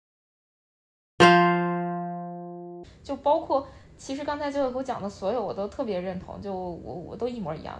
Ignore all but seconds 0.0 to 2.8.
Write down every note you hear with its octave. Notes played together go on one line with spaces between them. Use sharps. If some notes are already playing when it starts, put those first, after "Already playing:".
F3 C5 F5